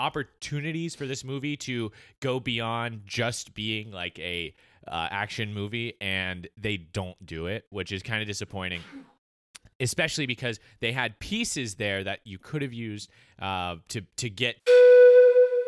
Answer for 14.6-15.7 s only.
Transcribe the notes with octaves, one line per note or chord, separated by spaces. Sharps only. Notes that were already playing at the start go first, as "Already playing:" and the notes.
B4